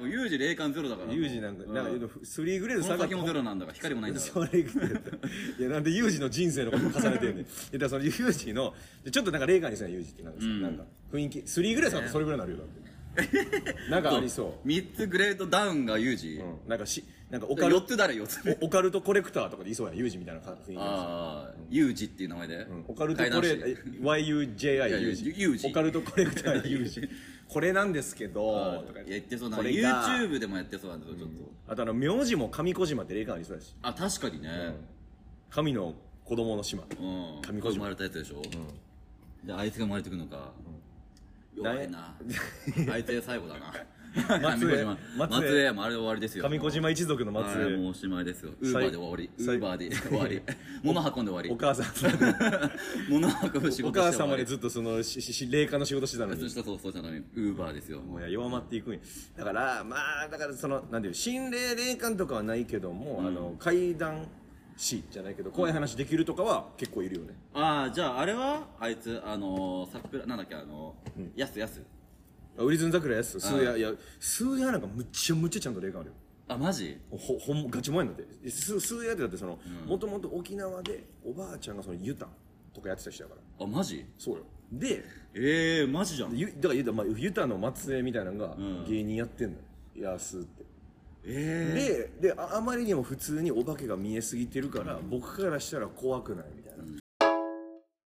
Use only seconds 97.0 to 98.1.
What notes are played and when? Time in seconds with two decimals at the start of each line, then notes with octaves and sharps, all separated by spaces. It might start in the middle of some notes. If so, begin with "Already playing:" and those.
97.21 E4 G#4 C#5